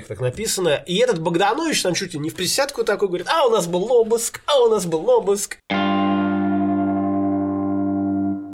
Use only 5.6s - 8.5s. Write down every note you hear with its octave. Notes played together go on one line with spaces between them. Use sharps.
G2 F4